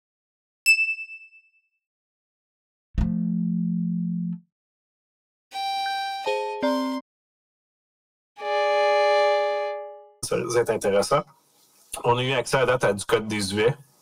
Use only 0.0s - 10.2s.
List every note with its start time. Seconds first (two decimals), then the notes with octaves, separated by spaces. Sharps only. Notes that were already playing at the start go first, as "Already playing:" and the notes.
0.66 E7
2.98 F3 A3
5.52 G5
5.86 G6
6.26 G#4 C5 D#5 A5
6.63 C4 D5 A#5 C6
8.41 G#4 D5